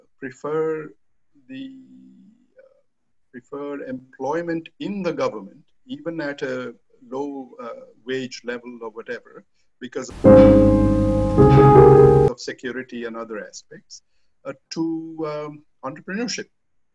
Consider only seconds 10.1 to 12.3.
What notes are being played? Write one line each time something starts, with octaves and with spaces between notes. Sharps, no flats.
G#1 G2 D#3 G#3 C#4 G#4 C5
C#2 C3 D#3 G#3 G#4
G#4
G4 A#4
G#4